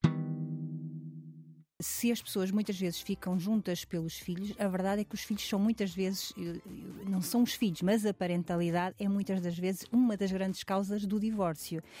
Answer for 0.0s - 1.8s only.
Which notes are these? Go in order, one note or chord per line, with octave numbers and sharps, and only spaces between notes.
D#3 E3 G3 B3